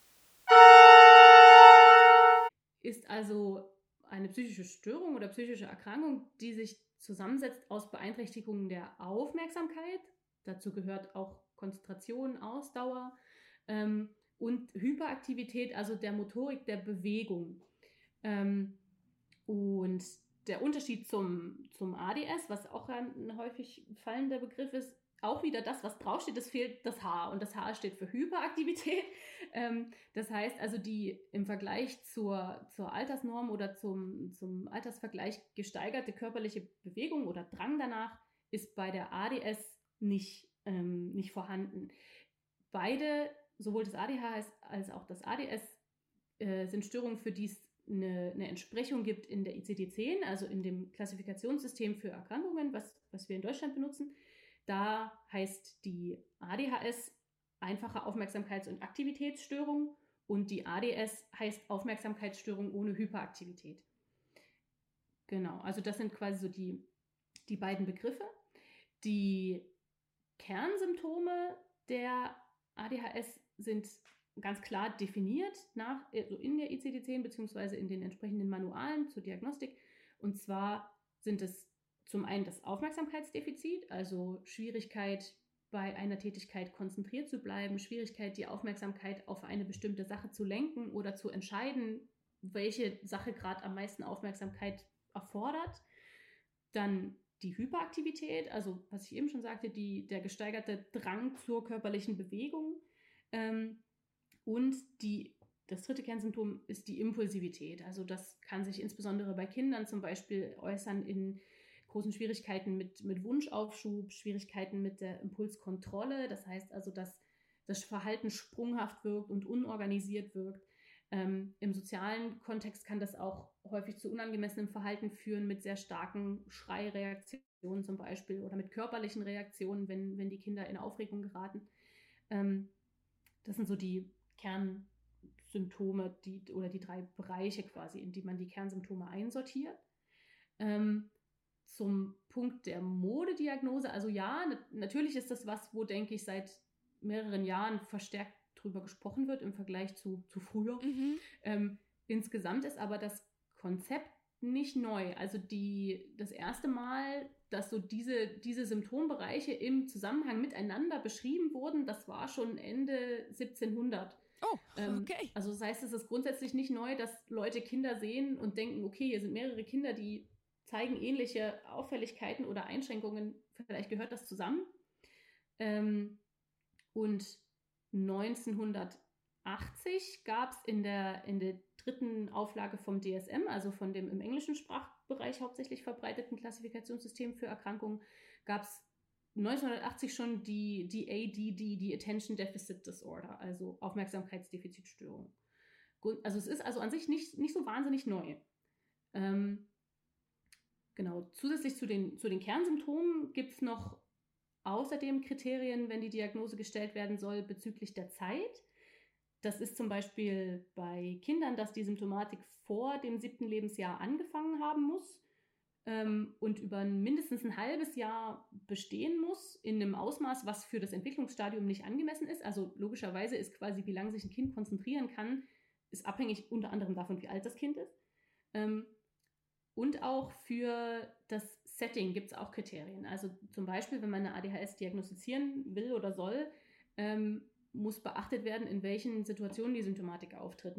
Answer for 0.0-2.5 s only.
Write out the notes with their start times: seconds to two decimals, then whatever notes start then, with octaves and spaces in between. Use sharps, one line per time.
0.50 A4 A#4 F#5 A5 A#5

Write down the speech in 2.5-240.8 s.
ist also eine psychische Störung oder psychische Erkrankung, die sich zusammensetzt aus Beeinträchtigungen der Aufmerksamkeit, dazu gehört auch Konzentration, Ausdauer ähm, und Hyperaktivität, also der Motorik der Bewegung. Ähm, und der Unterschied zum, zum ADS, was auch ein häufig fallender Begriff ist, auch wieder das, was draufsteht, es fehlt das H und das H steht für Hyperaktivität. Ähm, das heißt also, die im Vergleich zur, zur Altersnorm oder zum, zum Altersvergleich gesteigerte körperliche Bewegung oder Drang danach ist bei der ADS nicht, ähm, nicht vorhanden. Beide, sowohl das ADHS als auch das ADS, äh, sind Störungen, für die es eine, eine Entsprechung gibt in der ICD-10, also in dem Klassifikationssystem für Erkrankungen, was, was wir in Deutschland benutzen. Da heißt die ADHS einfache Aufmerksamkeits- und Aktivitätsstörung Und die ADS heißt Aufmerksamkeitsstörung ohne Hyperaktivität. Genau, also das sind quasi so die, die beiden Begriffe. Die Kernsymptome der ADHS sind ganz klar definiert nach, also in der ICD-10 beziehungsweise in den entsprechenden Manualen zur Diagnostik. Und zwar sind es zum einen das Aufmerksamkeitsdefizit, also Schwierigkeit bei einer Tätigkeit konzentriert zu bleiben, Schwierigkeit, die Aufmerksamkeit auf eine bestimmte Sache zu lenken oder zu entscheiden, welche Sache gerade am meisten Aufmerksamkeit erfordert. Dann die Hyperaktivität, also was ich eben schon sagte, die, der gesteigerte Drang zur körperlichen Bewegung. Ähm, und die, das dritte Kernsymptom ist die Impulsivität. Also das kann sich insbesondere bei Kindern zum Beispiel äußern in großen Schwierigkeiten mit, mit Wunschaufschub, Schwierigkeiten mit der Impulskontrolle. Das heißt also, dass das Verhalten sprunghaft wirkt und unorganisiert wirkt. Ähm, Im sozialen Kontext kann das auch häufig zu unangemessenem Verhalten führen mit sehr starken Schreireaktionen zum Beispiel oder mit körperlichen Reaktionen, wenn, wenn die Kinder in Aufregung geraten. Ähm, das sind so die Kernsymptome die, oder die drei Bereiche quasi, in die man die Kernsymptome einsortiert. Ähm, zum Punkt der Modediagnose, also ja, natürlich ist das was, wo, denke ich, seit mehreren Jahren verstärkt drüber gesprochen wird im Vergleich zu, zu früher. Mhm. Ähm, insgesamt ist aber das Konzept nicht neu. Also die, das erste Mal, dass so diese, diese Symptombereiche im Zusammenhang miteinander beschrieben wurden, das war schon Ende 1700. Oh, ähm, okay. Ähm, also das heißt, es ist grundsätzlich nicht neu, dass Leute Kinder sehen und denken, okay, hier sind mehrere Kinder, die zeigen ähnliche Auffälligkeiten oder Einschränkungen, vielleicht gehört das zusammen. Ähm, und 1980 gab es in der, in der dritten Auflage vom DSM, also von dem im englischen Sprachbereich hauptsächlich verbreiteten Klassifikationssystem für Erkrankungen, gab es 1980 schon die, die ADD, die Attention Deficit Disorder, also Aufmerksamkeitsdefizitstörung. Also es ist also an sich nicht, nicht so wahnsinnig neu. Ähm, Genau, zusätzlich zu den, zu den Kernsymptomen gibt es noch außerdem Kriterien, wenn die Diagnose gestellt werden soll, bezüglich der Zeit. Das ist zum Beispiel bei Kindern, dass die Symptomatik vor dem siebten Lebensjahr angefangen haben muss ähm, und über mindestens ein halbes Jahr bestehen muss, in einem Ausmaß, was für das Entwicklungsstadium nicht angemessen ist. Also logischerweise ist quasi, wie lange sich ein Kind konzentrieren kann, ist abhängig unter anderem davon, wie alt das Kind ist. Ähm, und auch für das Setting gibt es auch Kriterien. Also zum Beispiel, wenn man eine ADHS diagnostizieren will oder soll, ähm, muss beachtet werden, in welchen Situationen die Symptomatik auftritt.